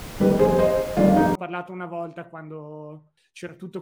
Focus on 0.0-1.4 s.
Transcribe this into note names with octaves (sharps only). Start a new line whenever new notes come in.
G1 F2 D#3 G3 G4 B4
G#4 C5
C5 D#5
G1 F2 D#3 G3 D4 F4
D#4 G4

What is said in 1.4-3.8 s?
parlato una volta quando c'era tutto